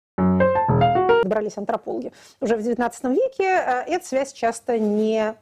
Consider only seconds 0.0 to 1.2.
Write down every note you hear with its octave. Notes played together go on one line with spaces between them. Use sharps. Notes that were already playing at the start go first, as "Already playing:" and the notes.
F#2
C5
A5
E1
F5
F#4
A#4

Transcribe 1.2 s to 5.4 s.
добрались антропологи, уже в XIX веке э, эта связь часто не